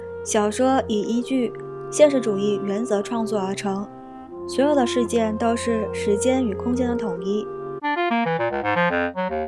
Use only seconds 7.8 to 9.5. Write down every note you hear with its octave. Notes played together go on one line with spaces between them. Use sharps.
D4
F4
A#3
E3
A#2
C#2
G#2
F3
F2
F#3
D#2